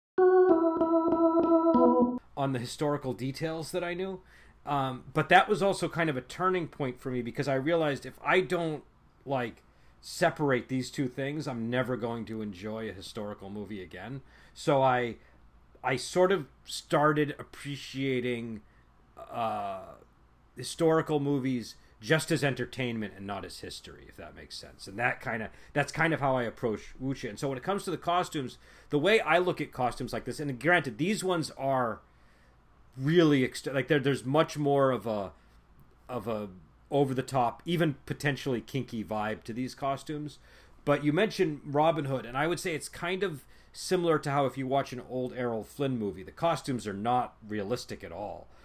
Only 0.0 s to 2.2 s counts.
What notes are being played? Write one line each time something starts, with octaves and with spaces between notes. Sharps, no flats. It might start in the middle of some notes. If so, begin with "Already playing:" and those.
F#4
E4
E4
E4
E4
B3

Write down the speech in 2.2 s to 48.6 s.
on the historical details that I knew. Um, but that was also kind of a turning point for me because I realized if I don't like separate these two things, I'm never going to enjoy a historical movie again. So I I sort of started appreciating uh, historical movies just as entertainment and not as history, if that makes sense. And that kind of that's kind of how I approach wuxia. And so when it comes to the costumes, the way I look at costumes like this, and granted, these ones are really ex- like there's much more of a of a over the top, even potentially kinky vibe to these costumes. But you mentioned Robin Hood, and I would say it's kind of similar to how if you watch an old Errol Flynn movie, the costumes are not realistic at all,